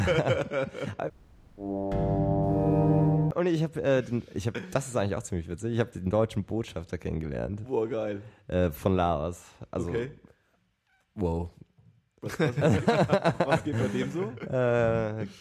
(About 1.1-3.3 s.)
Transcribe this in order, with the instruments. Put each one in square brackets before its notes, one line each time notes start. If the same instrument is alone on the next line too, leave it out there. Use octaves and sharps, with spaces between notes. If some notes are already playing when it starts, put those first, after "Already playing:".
[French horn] G2
[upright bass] A1 D#2
[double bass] D#3